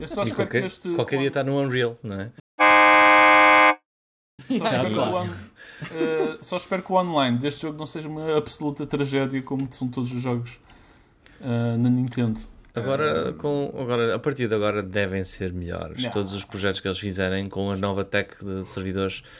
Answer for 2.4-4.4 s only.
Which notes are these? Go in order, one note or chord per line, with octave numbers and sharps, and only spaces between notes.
D#4 C5 F#5 G#5 D6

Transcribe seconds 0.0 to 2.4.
Eu só E espero qualquer, que este. qualquer dia está no Unreal, não é?